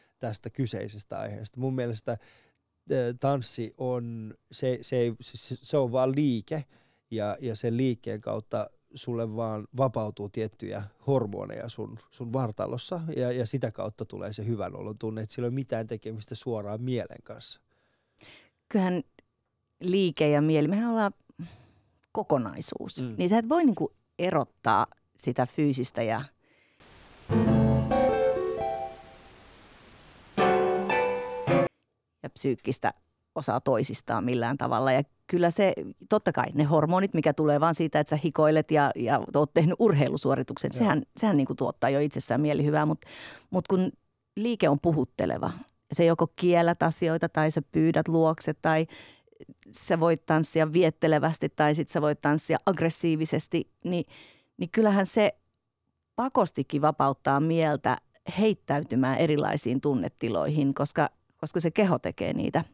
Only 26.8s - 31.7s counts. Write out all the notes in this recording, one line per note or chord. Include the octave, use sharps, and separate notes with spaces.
G#2 E3 F3 A3 A#3 F4
D#2 C3 A3 E4 G#4 C#5
B3 D#4 C5 C#5 F#5 G5
A4 C5
F#4
E5 G5
G3 F#4 G4 A4 C5 F#5
B4 G5 A5
C#3 E3 F3 C4 C#5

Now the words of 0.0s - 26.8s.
tästä kyseisestä aiheesta. Mun mielestä tanssi on, se, se, ei, se, se on vaan liike ja, ja sen liikkeen kautta sulle vaan vapautuu tiettyjä hormoneja sun, sun vartalossa ja, ja sitä kautta tulee se hyvän olon tunne, että sillä ei ole mitään tekemistä suoraan mielen kanssa. Kyllähän liike ja mieli, mehän ollaan kokonaisuus. Mm. Niin sä et voi niinku erottaa sitä fyysistä ja,